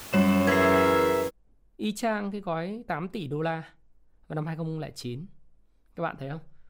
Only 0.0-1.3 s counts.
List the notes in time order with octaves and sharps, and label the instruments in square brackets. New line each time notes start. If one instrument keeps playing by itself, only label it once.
[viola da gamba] F#2 [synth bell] G3 C#5 E7
[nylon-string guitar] E3 [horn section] G#4 A#4 E5 [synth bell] G#6 C7